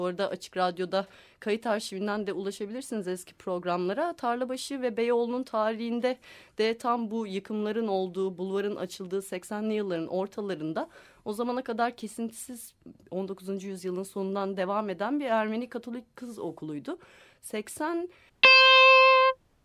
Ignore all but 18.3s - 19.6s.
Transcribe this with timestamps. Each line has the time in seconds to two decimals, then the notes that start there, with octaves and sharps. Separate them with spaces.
18.45 C5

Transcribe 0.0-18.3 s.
Bu arada Açık Radyo'da kayıt arşivinden de ulaşabilirsiniz eski programlara. Tarlabaşı ve Beyoğlu'nun tarihinde de tam bu yıkımların olduğu, bulvarın açıldığı 80'li yılların ortalarında o zamana kadar kesintisiz 19. yüzyılın sonundan devam eden bir Ermeni Katolik kız okuluydu. 80